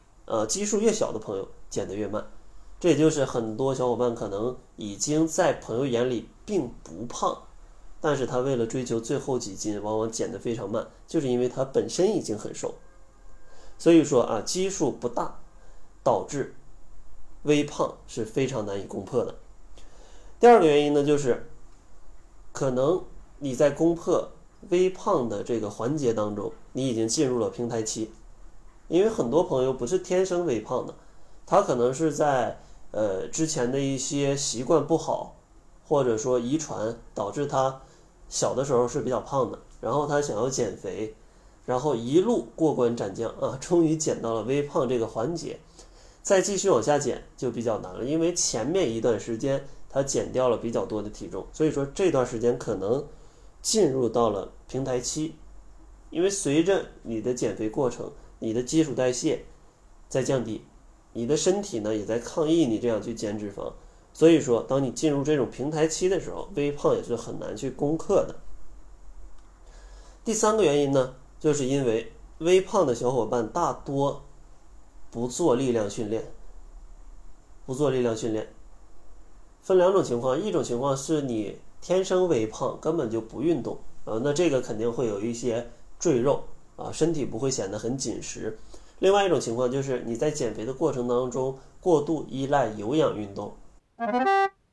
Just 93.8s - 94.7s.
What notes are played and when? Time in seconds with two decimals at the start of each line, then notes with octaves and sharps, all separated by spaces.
94.00 A#3
94.06 G#3
94.12 B3
94.19 C4
94.25 G4